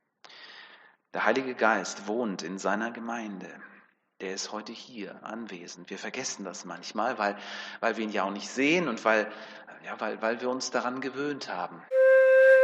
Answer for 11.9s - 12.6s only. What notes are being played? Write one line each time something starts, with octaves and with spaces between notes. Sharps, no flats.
C5